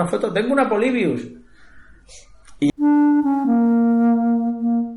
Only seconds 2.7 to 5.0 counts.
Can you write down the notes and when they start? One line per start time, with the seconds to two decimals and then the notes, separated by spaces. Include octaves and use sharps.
2.79 D4
3.23 C#4
3.46 A#3
4.60 A#3